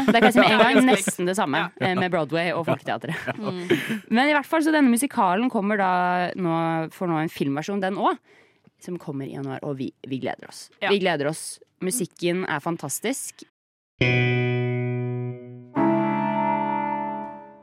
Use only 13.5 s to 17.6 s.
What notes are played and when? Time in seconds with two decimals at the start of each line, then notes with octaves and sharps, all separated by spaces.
14.01 B2
15.76 C#3 G#3 D4 E4 G#4 A#5